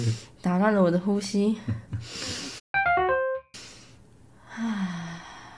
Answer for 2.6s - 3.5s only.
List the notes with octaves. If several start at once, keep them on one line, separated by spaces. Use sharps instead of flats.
G5
F5
F#4
C5